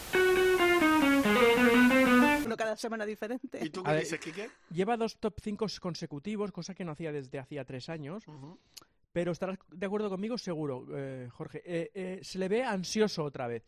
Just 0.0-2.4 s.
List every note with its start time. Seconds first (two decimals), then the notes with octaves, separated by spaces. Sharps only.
0.15 F#4
0.37 F#4
0.60 F4
0.81 D#4
1.02 C#4
1.25 G#3
1.36 B3
1.41 A#3
1.57 B3
1.65 A#3
1.74 B3
1.90 C4
2.06 B3
2.22 D4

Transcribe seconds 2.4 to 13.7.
uno cada semana diferente. ¿Y tú qué dices, Quique? Lleva dos top 5 consecutivos, cosa que no hacía desde hacía tres años. Pero estarás de acuerdo conmigo, seguro, eh, Jorge. Eh, eh, se le ve ansioso otra vez.